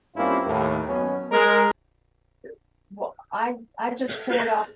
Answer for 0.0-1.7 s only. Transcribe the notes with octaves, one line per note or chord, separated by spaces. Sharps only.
G2 A#3 C4 C#4 E4 F4
D#2 A2
F#2 B2 C#4
G#3 A#4